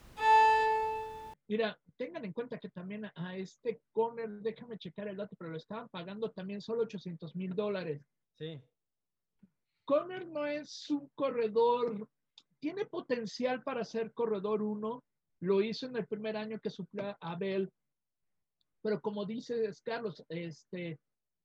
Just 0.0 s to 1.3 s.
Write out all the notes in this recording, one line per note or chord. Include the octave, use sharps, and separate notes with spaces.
A4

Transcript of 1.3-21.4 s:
Mira, tengan en cuenta que también a este corner, déjame checar el dato, pero lo estaban pagando también solo 800 mil dólares. Sí. Conner no es un corredor, tiene potencial para ser corredor uno. Lo hizo en el primer año que suplía a Bell pero como dices, Carlos, este,